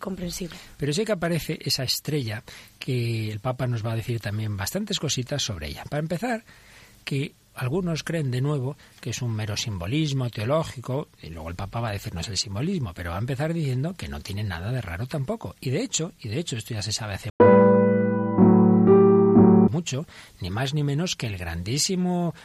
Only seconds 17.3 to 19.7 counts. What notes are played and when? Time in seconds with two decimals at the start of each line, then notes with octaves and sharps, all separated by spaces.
17.40 A2 G3 B4
18.38 A2 F#3
18.87 G4
19.35 A2 F#3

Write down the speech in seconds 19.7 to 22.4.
mucho, ni más ni menos que el grandísimo